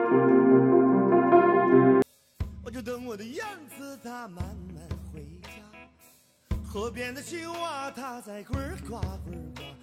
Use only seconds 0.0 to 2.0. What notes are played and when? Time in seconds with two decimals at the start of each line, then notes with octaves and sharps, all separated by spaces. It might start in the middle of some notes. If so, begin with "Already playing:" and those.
Already playing: A#3 F4
0.11 C3
0.32 C3
0.51 C3
0.72 F4
0.92 G3
1.12 F4
1.32 F4
1.52 C3
1.72 C3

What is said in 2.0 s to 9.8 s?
我就等我的燕子它慢慢。河边的青蛙它在呱呱呱呱。